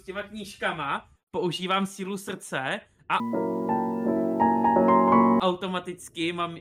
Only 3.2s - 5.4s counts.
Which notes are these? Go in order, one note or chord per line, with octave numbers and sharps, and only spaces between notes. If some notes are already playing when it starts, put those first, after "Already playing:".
Already playing: A#2 B5
F#3 A#3 C#4 E4
A#2 G5 A5
F#3 A#3 C#4 E4
A#2 G#5 A#5
G#5 A#5
F#3 A#3 C#4 E4
A#5 C6
C6
A#2 B5 C#6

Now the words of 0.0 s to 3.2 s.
těma knížkama, používám sílu srdce a